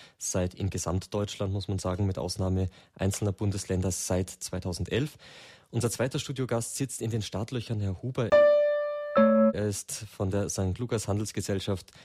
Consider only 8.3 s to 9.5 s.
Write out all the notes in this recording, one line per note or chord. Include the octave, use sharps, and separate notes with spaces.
D5
A3 C#5 E6